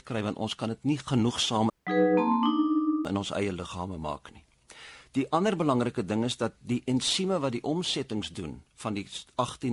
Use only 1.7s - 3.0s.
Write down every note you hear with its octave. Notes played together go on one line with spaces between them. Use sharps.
F#3 D#4 G#4 B4
A#3 C4 A5 C6
D4 D#4